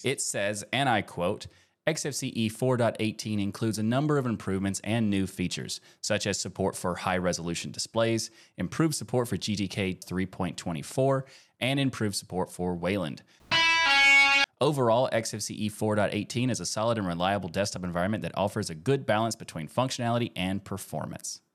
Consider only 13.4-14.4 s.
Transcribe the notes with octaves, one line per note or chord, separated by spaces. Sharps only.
E4
C#4